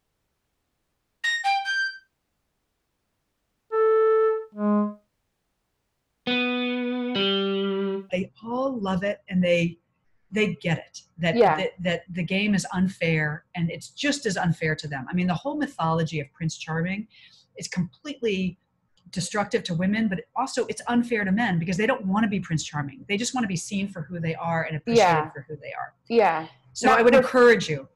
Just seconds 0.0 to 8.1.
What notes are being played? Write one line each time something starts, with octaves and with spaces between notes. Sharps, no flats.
A#6
G5
G6
A4
G#3
B3
G3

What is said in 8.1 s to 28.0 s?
They all love it, and they they get it that, yeah. that that the game is unfair and it's just as unfair to them. I mean, the whole mythology of Prince Charming is completely destructive to women, but also it's unfair to men because they don't want to be Prince Charming. They just want to be seen for who they are and appreciated yeah. for who they are. Yeah. So Not I would for, encourage you.